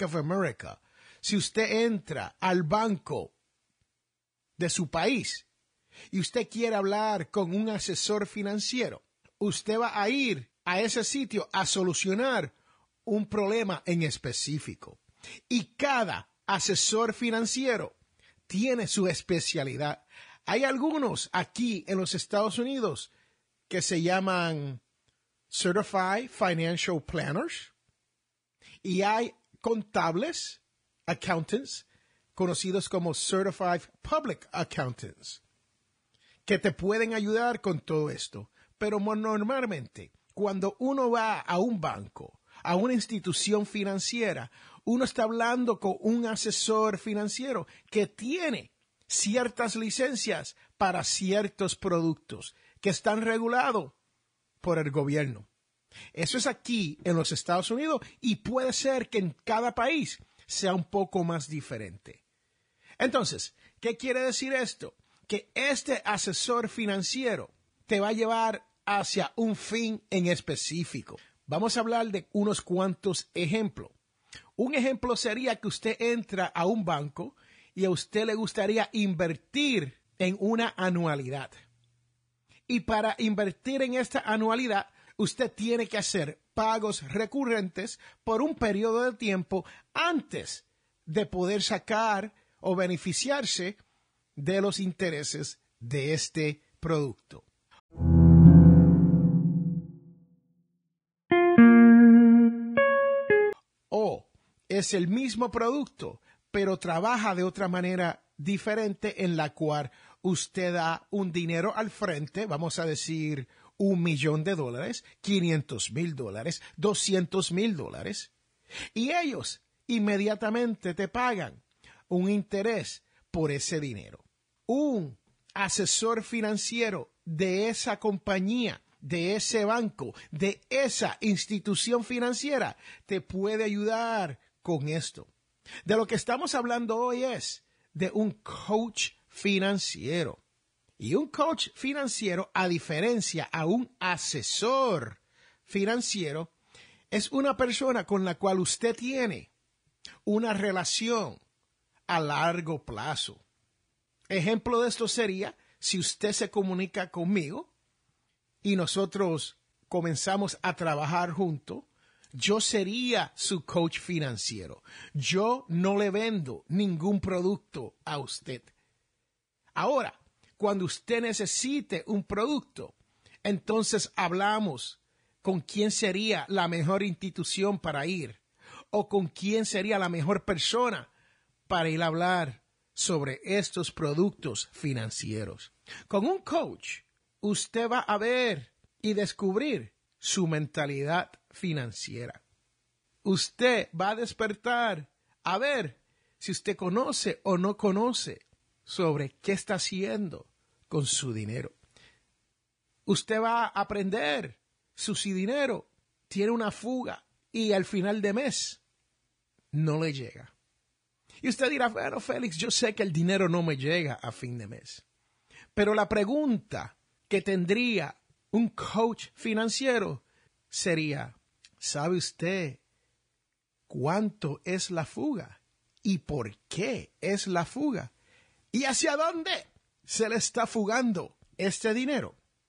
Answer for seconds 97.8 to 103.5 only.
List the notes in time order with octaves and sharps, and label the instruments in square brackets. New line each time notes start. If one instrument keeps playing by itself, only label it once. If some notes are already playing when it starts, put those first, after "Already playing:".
[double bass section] E2 C3 E3
[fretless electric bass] D#3 F3 C#4
[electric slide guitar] F4
A#3
C#5
G#4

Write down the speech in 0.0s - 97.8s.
of America, si usted entra al banco de su país y usted quiere hablar con un asesor financiero, usted va a ir a ese sitio a solucionar un problema en específico. Y cada asesor financiero tiene su especialidad. Hay algunos aquí en los Estados Unidos que se llaman Certified Financial Planners y hay contables, accountants, conocidos como Certified Public Accountants, que te pueden ayudar con todo esto. Pero normalmente, cuando uno va a un banco, a una institución financiera, uno está hablando con un asesor financiero que tiene ciertas licencias para ciertos productos que están regulados por el gobierno. Eso es aquí en los Estados Unidos y puede ser que en cada país sea un poco más diferente. Entonces, ¿qué quiere decir esto? Que este asesor financiero te va a llevar hacia un fin en específico. Vamos a hablar de unos cuantos ejemplos. Un ejemplo sería que usted entra a un banco y a usted le gustaría invertir en una anualidad. Y para invertir en esta anualidad, usted tiene que hacer pagos recurrentes por un periodo de tiempo antes de poder sacar o beneficiarse de los intereses de este producto.